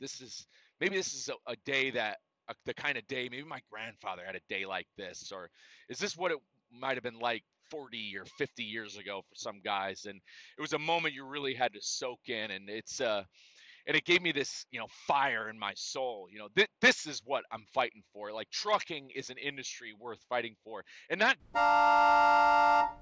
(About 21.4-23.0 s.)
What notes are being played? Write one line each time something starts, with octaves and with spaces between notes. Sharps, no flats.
D4 F5 A#5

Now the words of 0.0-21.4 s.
This is maybe this is a, a day that a, the kind of day maybe my grandfather had a day like this, or is this what it might have been like 40 or 50 years ago for some guys? And it was a moment you really had to soak in, and it's uh, and it gave me this you know fire in my soul you know th- this is what i'm fighting for like trucking is an industry worth fighting for and not